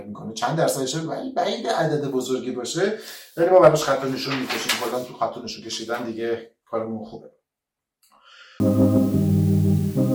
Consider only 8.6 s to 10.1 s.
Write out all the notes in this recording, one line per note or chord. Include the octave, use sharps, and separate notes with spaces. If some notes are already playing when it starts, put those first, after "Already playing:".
Already playing: G#2 G3 C4 D#4
G2 D#3 G3
C3 G3 C4 D#4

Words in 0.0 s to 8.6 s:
می‌کنه چند درصدشه ولی بعید عدد بزرگی باشه ولی ما براش خط نشون می‌کشیم کلا تو خط نشون کشیدن دیگه کارمون خوبه.